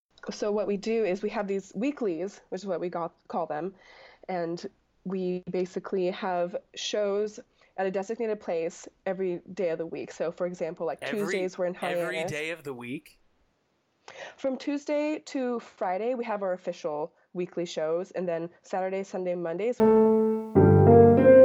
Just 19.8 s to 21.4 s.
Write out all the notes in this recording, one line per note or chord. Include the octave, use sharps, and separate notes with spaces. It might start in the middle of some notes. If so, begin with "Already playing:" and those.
Already playing: A3 A4
G2 D3 F3 G3 G4
A#3 A#4
C4 C5